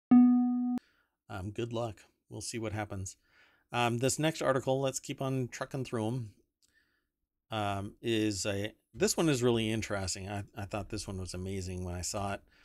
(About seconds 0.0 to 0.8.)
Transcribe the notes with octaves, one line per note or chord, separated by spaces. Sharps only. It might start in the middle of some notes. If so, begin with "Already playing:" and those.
B3